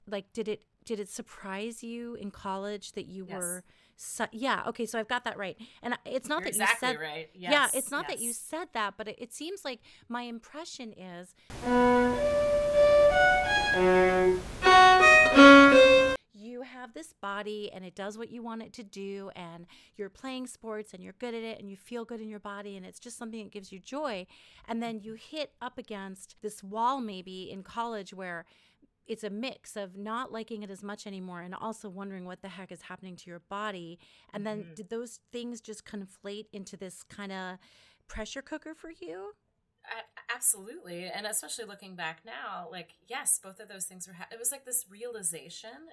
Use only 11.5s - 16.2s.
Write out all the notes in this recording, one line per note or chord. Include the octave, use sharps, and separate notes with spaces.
B3
D5
D5
F#5
G#5
F#3
F#4
D#5
C#4
C5